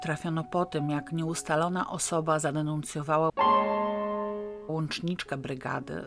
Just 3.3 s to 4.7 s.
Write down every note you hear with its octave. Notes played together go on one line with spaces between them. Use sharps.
G#3 C#5 A5 C6